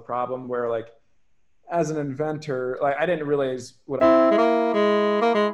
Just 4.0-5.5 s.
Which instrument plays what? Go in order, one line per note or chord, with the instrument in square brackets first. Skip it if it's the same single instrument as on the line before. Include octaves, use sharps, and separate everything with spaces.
[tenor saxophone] C4 [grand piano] E4 E5
[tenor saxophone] G#3
A#3
G#3
A#3
G#3